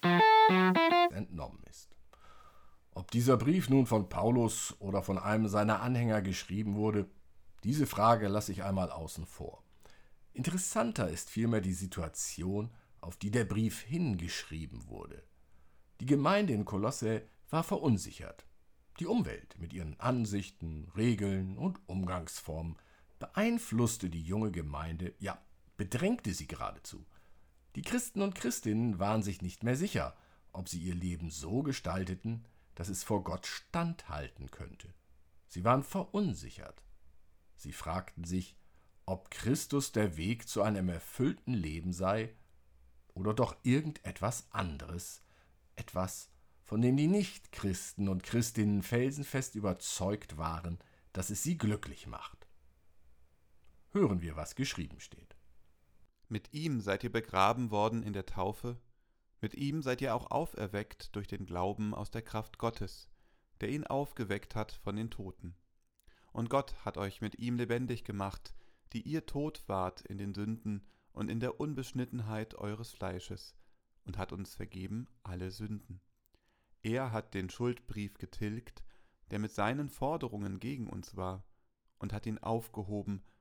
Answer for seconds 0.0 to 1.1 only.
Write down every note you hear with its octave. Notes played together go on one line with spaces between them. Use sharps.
F3
A4
F#3
E4
F4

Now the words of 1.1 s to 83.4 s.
entnommen ist. Ob dieser Brief nun von Paulus oder von einem seiner Anhänger geschrieben wurde, diese Frage lasse ich einmal außen vor. Interessanter ist vielmehr die Situation, auf die der Brief hingeschrieben wurde. Die Gemeinde in Kolosse war verunsichert. Die Umwelt mit ihren Ansichten, Regeln und Umgangsformen beeinflusste die junge Gemeinde, ja, bedrängte sie geradezu. Die Christen und Christinnen waren sich nicht mehr sicher, ob sie ihr Leben so gestalteten, dass es vor Gott standhalten könnte. Sie waren verunsichert. Sie fragten sich, ob Christus der Weg zu einem erfüllten Leben sei oder doch irgendetwas anderes, etwas, von dem die Nichtchristen und Christinnen felsenfest überzeugt waren, dass es sie glücklich macht. Hören wir, was geschrieben steht. Mit ihm seid ihr begraben worden in der Taufe, mit ihm seid ihr auch auferweckt durch den Glauben aus der Kraft Gottes, der ihn aufgeweckt hat von den Toten. Und Gott hat euch mit ihm lebendig gemacht, die ihr tot wart in den Sünden und in der Unbeschnittenheit eures Fleisches, und hat uns vergeben alle Sünden. Er hat den Schuldbrief getilgt, der mit seinen Forderungen gegen uns war, und hat ihn aufgehoben